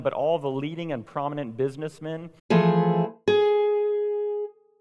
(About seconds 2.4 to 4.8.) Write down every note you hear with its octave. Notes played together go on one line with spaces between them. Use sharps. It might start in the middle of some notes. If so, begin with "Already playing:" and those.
E3 F3 A3 G#4
G#4